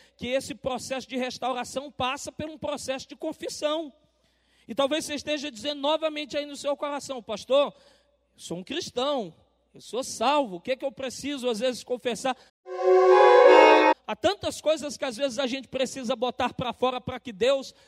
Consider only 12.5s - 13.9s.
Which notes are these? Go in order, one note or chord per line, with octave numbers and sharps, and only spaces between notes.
F#4 C5 C#5
G#4 B4
D#4 A4